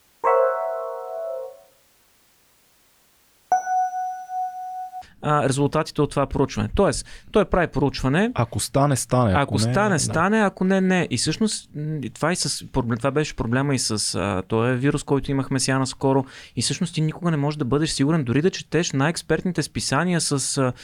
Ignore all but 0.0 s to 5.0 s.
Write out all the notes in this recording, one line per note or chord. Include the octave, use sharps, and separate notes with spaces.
A#4 C5 C#5 E5 F#5
F#5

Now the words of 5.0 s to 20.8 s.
а, резултатите от това проучване. Тоест, той прави проучване, Ако стане, стане. ако, Ако, не, стане, да. стане, ако не, не. И всъщност това, и с, това беше проблема и с а, този вирус, който имахме сега наскоро. И всъщност ти никога не можеш да бъдеш сигурен, дори да четеш най-експертните списания с